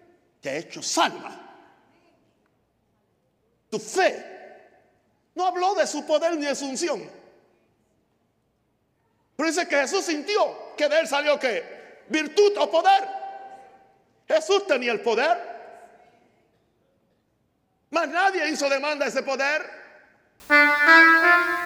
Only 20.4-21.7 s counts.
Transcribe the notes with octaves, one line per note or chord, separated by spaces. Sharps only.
D4
E4
F4